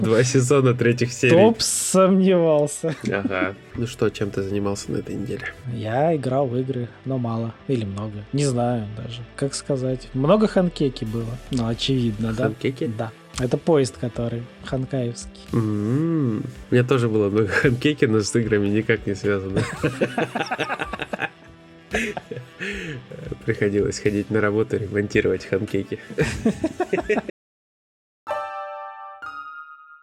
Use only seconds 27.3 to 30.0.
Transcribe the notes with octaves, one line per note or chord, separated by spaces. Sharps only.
D5 G5 A5 E6
D#6 F6